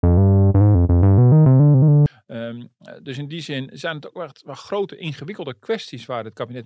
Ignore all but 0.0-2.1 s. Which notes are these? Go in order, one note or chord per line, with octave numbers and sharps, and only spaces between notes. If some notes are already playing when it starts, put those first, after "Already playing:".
F2
G2
G2
G#2
F2
F2
G2
B2
D#3
C3
D3
C3
D#3
D3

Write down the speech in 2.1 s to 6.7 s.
Ehm, dus in die zin zijn het ook echt wel grote, ingewikkelde kwesties waar het kabinet